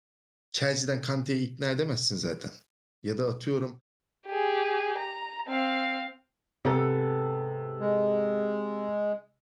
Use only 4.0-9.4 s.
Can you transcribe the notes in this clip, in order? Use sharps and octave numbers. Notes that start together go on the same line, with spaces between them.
G4 G#4
A#5
C4 F5
G#2 C3 B3 A4
G#3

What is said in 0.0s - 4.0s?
Chelsea'den Kante'yi ikna edemezsin zaten. Ya da atıyorum